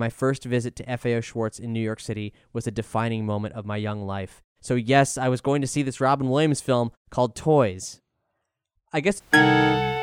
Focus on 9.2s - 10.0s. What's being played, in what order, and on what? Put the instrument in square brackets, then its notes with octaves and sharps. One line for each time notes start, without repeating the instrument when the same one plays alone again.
[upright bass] C2 [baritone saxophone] D#3 [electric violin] A4 F#5 [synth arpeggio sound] G#6